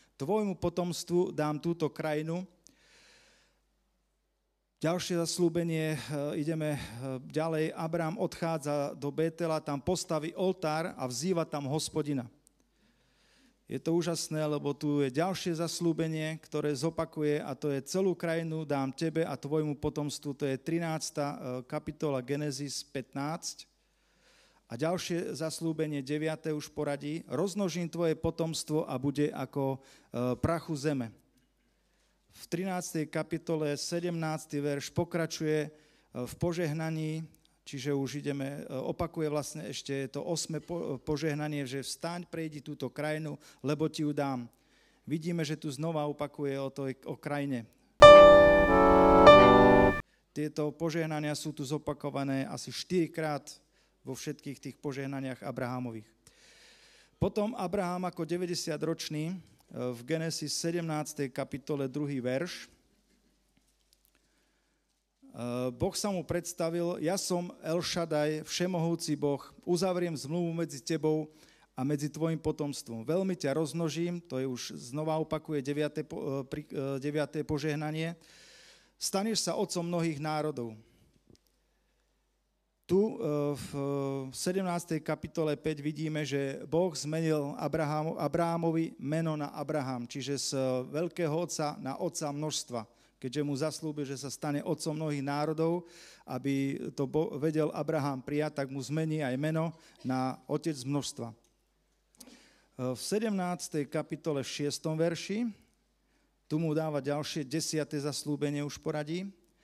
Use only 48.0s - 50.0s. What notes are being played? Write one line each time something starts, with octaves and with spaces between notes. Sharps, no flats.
E3 G3 D4 D5
F#3 C#4 E4 A4
B2 G3 D4 D5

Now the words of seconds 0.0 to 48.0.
Tvojmu potomstvu dám túto krajinu. Ďalšie zaslúbenie, eh, ideme eh, ďalej. Abraham odchádza do Betela, tam postaví oltár a vzýva tam hospodina. Je to úžasné, lebo tu je ďalšie zaslúbenie, ktoré zopakuje a to je celú krajinu dám tebe a tvojmu potomstvu. To je 13. Eh, kapitola Genesis 15. A ďalšie zaslúbenie, 9. už poradí, roznožím tvoje potomstvo a bude ako eh, prachu zeme. V 13. kapitole 17. verš pokračuje eh, v požehnaní Čiže už ideme, e, opakuje vlastne ešte to osme požehnanie, že vstaň, prejdi túto krajinu, lebo ti ju dám. Vidíme, že tu znova opakuje o, to, o krajine.